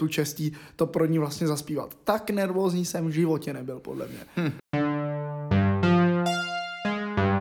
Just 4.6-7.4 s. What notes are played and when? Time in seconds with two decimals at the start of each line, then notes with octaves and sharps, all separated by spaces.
4.73 D3
5.51 G2
5.83 F3
6.26 F5
6.85 G#3
7.17 G2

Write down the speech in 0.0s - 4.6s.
tu čestí to pro ní vlastně zaspívat. Tak nervózní jsem v životě nebyl, podle mě.